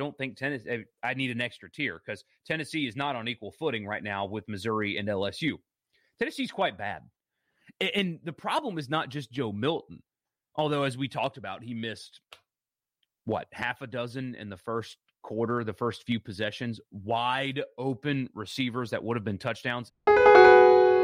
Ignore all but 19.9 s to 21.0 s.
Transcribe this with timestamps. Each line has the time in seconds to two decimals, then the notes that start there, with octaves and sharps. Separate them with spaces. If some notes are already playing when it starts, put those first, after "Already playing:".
20.07 G#4
20.16 B4
20.26 G#4
20.35 F#4
20.44 B4